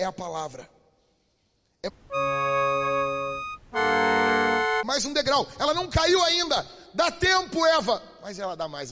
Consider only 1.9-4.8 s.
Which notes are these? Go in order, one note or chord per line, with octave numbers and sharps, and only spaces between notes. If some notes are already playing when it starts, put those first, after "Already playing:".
C#3 C#5 D#6
G2 A#3 A4 F#5 C6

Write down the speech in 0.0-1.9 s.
é a palavra. É